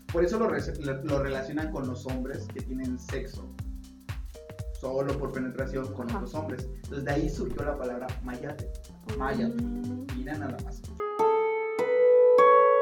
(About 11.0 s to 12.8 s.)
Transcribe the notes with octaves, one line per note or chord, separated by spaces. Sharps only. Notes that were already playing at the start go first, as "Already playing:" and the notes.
Already playing: G#4
A4
B4
C#5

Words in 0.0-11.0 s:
Por eso lo, re- lo- lo relacionan con los hombres que tienen sexo solo por penetración con Ajá. otros hombres. Entonces de ahí surgió la palabra mayate. Mayate. Mm, Mira nada más